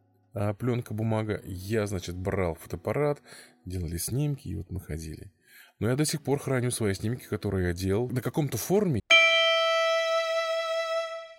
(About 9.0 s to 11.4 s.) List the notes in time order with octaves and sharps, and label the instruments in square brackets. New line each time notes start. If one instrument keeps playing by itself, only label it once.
[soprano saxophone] E5 [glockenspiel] D7 G7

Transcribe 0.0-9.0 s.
а, пленка, бумага, я, значит, брал фотоаппарат, делали снимки, и вот мы ходили. Но я до сих пор храню свои снимки, которые я делал. На каком-то форуме